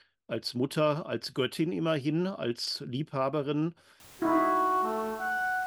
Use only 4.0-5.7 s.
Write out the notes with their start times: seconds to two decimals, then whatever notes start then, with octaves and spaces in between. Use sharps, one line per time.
4.22 D#4 E4 F#4
4.83 A3
5.20 F#5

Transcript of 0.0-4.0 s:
als Mutter, als Göttin immerhin, als Liebhaberin,